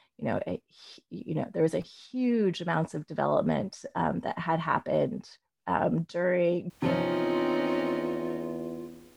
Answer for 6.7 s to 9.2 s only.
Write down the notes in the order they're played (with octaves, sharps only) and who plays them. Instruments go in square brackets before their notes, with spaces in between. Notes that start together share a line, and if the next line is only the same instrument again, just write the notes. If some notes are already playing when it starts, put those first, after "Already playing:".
[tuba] E2 [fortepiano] C3 F3 [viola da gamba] C4 C#4 D#4 [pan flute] F4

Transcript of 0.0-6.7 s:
you know, you know, there was a huge amounts of development um, that had happened um, during,